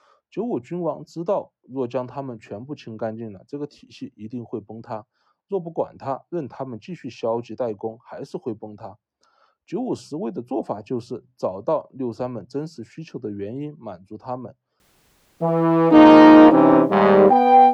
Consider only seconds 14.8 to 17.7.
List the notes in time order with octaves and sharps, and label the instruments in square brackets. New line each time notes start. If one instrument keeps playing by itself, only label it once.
[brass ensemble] E3
D#3 F3 G#3 A#3 D#4
C3 E3 C#4 D#4
D#2 G#2 G3
B3 G5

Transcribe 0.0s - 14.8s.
九五君王知道，若将他们全部清干净了，这个体系一定会崩塌；若不管他，任他们继续消极怠工，还是会崩塌。九五十位的做法就是找到六三们真实需求的原因，满足他们，